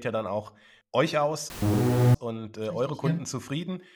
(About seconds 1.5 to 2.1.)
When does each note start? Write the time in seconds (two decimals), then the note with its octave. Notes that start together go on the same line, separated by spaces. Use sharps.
1.62 G#2
1.73 B2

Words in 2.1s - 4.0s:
und äh, eure Kunden ja. zufrieden.